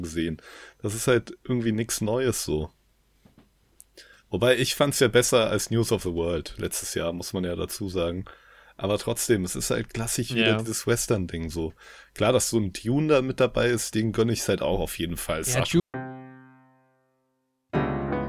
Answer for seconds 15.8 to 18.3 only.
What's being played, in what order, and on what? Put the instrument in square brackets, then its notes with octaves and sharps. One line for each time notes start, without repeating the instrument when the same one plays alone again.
[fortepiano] C3
[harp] C#2 D#5 [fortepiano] B2 D3 G3
[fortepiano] G2 E3 B3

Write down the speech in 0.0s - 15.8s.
gesehen. Das ist halt irgendwie nichts Neues so. Wobei ich fand's ja besser als News of the World letztes Jahr, muss man ja dazu sagen. Aber trotzdem, es ist halt klassisch wieder Ja. dieses Western-Ding so. Klar, dass so ein Dune da mit dabei ist, den gönne ich halt auch auf jeden Fall. Es ja, sah schon